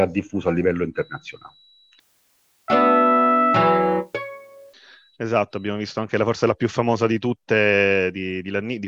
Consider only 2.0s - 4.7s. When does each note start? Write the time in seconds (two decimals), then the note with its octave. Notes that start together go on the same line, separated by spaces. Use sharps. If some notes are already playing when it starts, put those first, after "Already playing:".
2.70 B3 D4 F#4 E5
3.54 E2 E3 F#3
4.15 C#5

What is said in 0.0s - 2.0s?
era diffusa a livello internazionale.